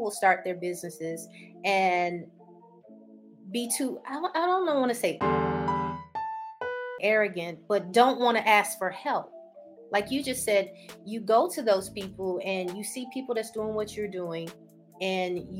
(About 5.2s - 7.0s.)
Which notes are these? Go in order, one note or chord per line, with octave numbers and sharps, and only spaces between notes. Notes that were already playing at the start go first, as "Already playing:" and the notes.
E2 D3 G3 C6
B5
A5
B4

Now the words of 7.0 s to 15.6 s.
arrogant, but don't want to ask for help. Like you just said, you go to those people and you see people that's doing what you're doing, and